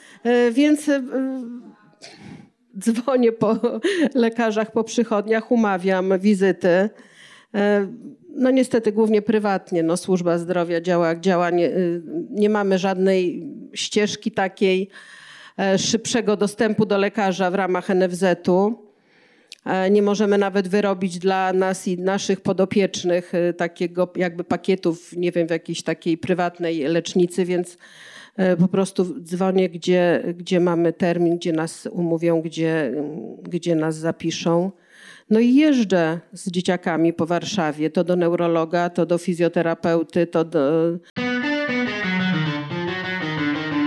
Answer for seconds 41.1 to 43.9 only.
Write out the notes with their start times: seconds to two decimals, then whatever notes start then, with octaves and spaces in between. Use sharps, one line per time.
41.18 B3
41.43 D4
41.69 B3
41.87 G#3
42.04 F#3
42.20 F#3
42.33 D#3
42.46 D3
42.71 F3
42.88 F#3
43.04 F#3
43.22 D#3
43.38 D3
43.55 D#3
43.72 D3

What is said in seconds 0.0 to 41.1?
e, więc e, dzwonię po lekarzach, po przychodniach, umawiam wizyty. E, no niestety głównie prywatnie, no służba zdrowia działa jak działa, nie, nie mamy żadnej ścieżki takiej szybszego dostępu do lekarza w ramach NFZ-u. E, nie możemy nawet wyrobić dla nas i naszych podopiecznych takiego jakby pakietów, nie wiem, w jakiejś takiej prywatnej lecznicy, więc E, po prostu dzwonię, gdzie, gdzie mamy termin, gdzie nas umówią, gdzie, gdzie nas zapiszą. No i jeżdżę z dzieciakami po Warszawie, to do neurologa, to do fizjoterapeuty, to do,